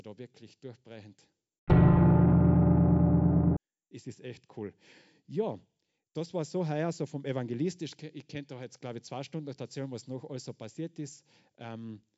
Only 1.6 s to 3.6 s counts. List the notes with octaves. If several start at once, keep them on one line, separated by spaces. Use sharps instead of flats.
E2 B2 D3 F3